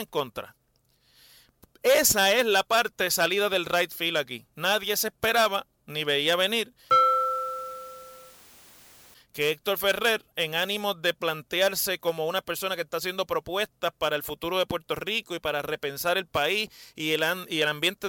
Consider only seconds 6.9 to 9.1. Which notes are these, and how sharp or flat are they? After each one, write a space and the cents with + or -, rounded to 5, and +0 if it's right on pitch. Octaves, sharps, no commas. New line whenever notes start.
C5 -20 E6 +25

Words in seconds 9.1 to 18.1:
que Héctor Ferrer, en ánimo de plantearse como una persona que está haciendo propuestas para el futuro de Puerto Rico y para repensar el país y el, y el ambiente